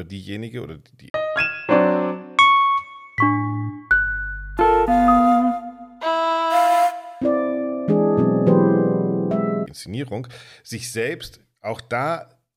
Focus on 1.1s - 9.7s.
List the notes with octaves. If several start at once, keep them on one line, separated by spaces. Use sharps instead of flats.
D#5
F6 G#6 D#7 E7
F#3 C4 D4 D5
C#6
A2 D4 C#6 B6
G1 F#6
F4 A4 A#4 A5
B3 F5
D#6
E4
F5
C4 E4 D5
E3 G#3 D4 G#4
B2 F#3 C4
E3 F#3 G#3 G4 B4 C5
G#3 E5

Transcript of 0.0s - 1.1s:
diejenige oder die